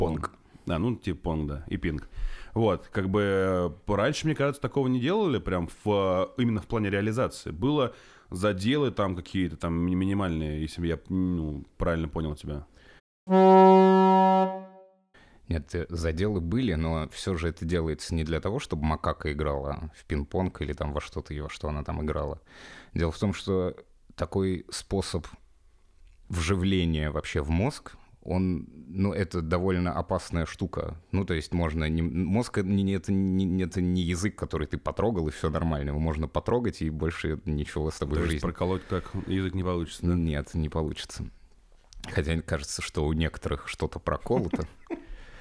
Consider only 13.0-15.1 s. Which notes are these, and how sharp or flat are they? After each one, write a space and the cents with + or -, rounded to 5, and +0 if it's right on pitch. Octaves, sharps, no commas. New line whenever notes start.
F#3 +40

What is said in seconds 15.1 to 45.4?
Нет, э, заделы были, но все же это делается не для того, чтобы макака играла в пинг-понг или там во что-то, во что она там играла. Дело в том, что такой способ вживления вообще в мозг, он, ну, это довольно опасная штука. Ну, то есть можно... Не, мозг не, это, не, это не язык, который ты потрогал, и все нормально. Его можно потрогать, и больше ничего с тобой То в жизни... проколоть как язык не получится, да? Нет, не получится. Хотя кажется, что у некоторых что-то проколото